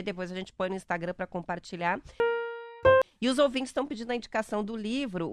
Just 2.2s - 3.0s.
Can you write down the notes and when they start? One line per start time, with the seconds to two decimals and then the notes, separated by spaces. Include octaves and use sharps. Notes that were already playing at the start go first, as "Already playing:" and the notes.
Already playing: A#4
2.85 C5